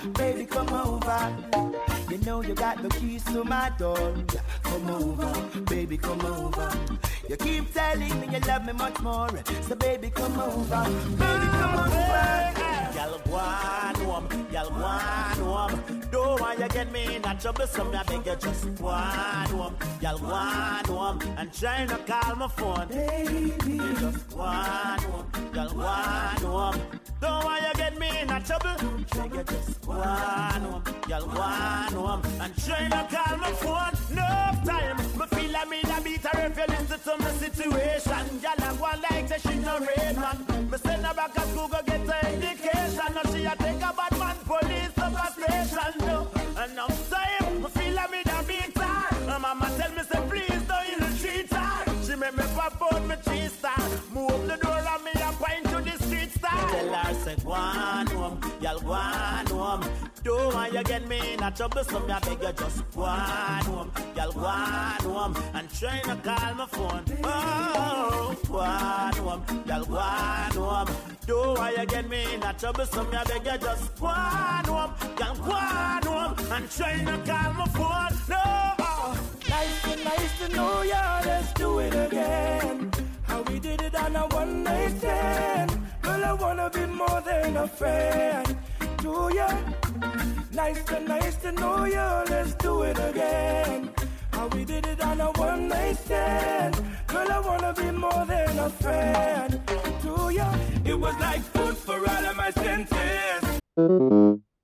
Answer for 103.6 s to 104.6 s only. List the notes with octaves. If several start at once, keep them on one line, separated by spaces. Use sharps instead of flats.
E3
F#3
C3
G#2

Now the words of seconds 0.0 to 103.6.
baby, come over. You know you got the keys to my door. Come over, baby, come over. You keep telling me you love me much more. So baby, come over, baby, come over. Y'all go on home, y'all go on home. Don't want you get me in a trouble, so me I beg you just go on home. Y'all go on home and try to call my phone. Baby, you just go on home, y'all go on home. Don't want you get me in a trouble, beg you just go on home. Y'all go on home and try to call my phone. No time, me feel like me da beat her if you listen to my situation. Y'all a go like say she no red man. Me send her back to school go get her education. Now she a take a bad man police up a station. No, enough time, me feel like me da beat. My mama tell me say please don't ill treat her. She make me pop out me cheese star. Move the door and me a point to the street star. Tell her say go on home, y'all go on home. Don't want you get me in a trouble, so me I beg you just go on home, y'all go on home and try to call my phone. Oh, go on home, y'all go on. Don't want you get me in a trouble, so me I beg you just go on home, y'all go on and try to call my phone. No. Nice to nice to know ya. Let's do it again. How we did it on a one night stand. Girl, I wanna be more than a friend to ya. Nice to nice to know ya. Let's do it again. How we did it on a one night stand. Girl, I wanna be more than a friend to you. It was like food for all of my senses.